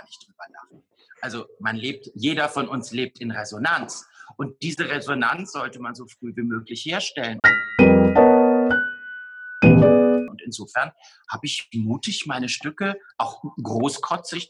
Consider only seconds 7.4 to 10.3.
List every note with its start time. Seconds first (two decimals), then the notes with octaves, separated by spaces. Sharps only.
7.44 F6 A#6 B6
7.79 F2 G3 A#4 B4 D#7
8.15 B3 A#4 C#5 D#5 F#5 A5
8.71 F#6
9.62 D#1 A1 B2 D#7
9.82 B3 G#4 D5